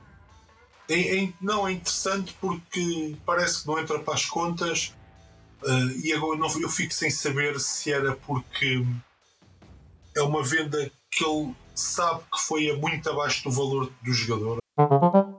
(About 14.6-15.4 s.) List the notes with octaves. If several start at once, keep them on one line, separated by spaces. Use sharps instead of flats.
D3
C#3
F3
G3